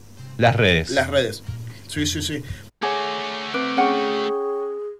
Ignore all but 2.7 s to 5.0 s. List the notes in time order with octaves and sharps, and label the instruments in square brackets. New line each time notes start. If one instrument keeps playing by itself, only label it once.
[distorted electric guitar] A3 F#4 [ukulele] G#4 [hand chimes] C#5 F#5 D6
[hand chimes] C4 D6 D7 [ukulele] B4
[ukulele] C#4 F#5 [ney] G#4 [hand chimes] C#5 G5 C#6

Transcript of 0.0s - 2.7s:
Las redes. Las redes. Sí, sí, sí.